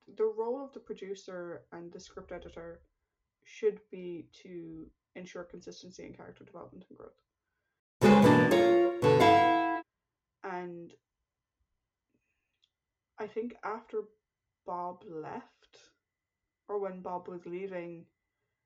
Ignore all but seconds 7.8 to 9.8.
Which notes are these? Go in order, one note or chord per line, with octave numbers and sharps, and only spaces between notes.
D2 C#3 G#3 A4 B4 C5
B2 E3 A#3 C#4 D4
F4 A#4 C#5
B2 D3
E4 F5 F#5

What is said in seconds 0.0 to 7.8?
the role of the producer and the script editor should be to ensure consistency in character development and growth.